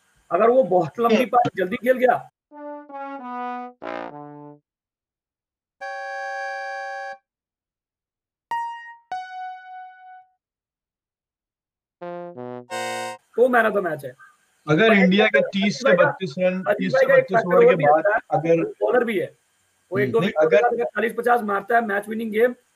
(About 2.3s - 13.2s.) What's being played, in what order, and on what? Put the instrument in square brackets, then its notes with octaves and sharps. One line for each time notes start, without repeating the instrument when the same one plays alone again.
[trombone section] D4
C#4
B3
A#1
D3
[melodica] C#5 G5
[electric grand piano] A#5
F#5
[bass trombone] F3
B2
[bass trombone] A#2 [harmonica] C5 F#5 A#5